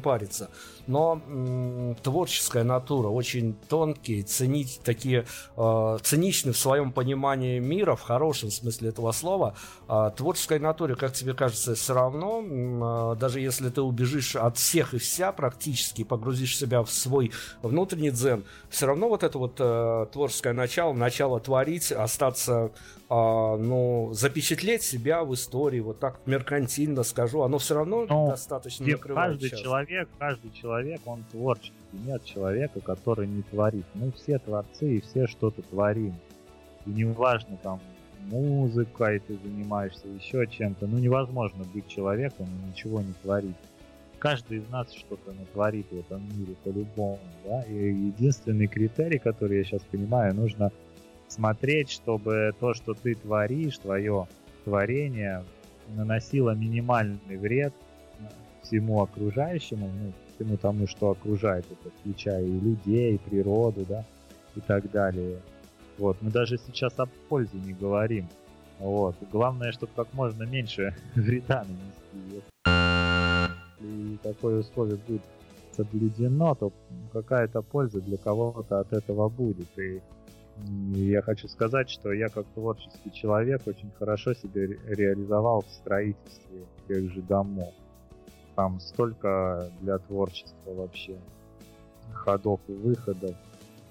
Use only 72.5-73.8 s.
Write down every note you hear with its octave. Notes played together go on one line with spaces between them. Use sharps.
F2 F6